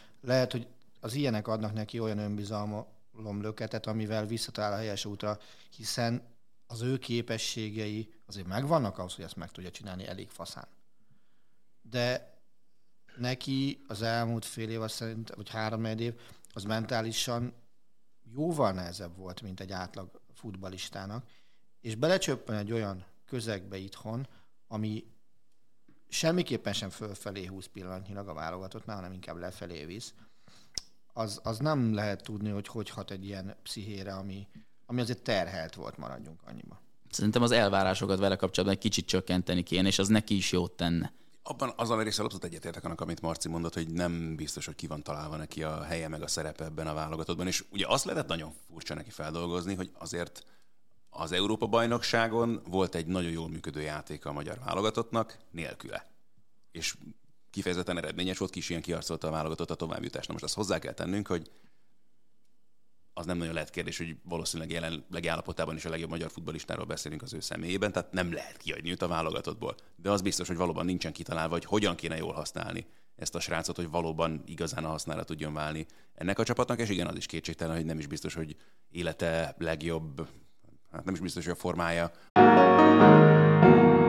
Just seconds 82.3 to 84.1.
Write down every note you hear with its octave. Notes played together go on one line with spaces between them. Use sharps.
G#2 F#3 A#3
C#4
D#4
G#2 D#3 G#3
E2 B2 F#3 A#3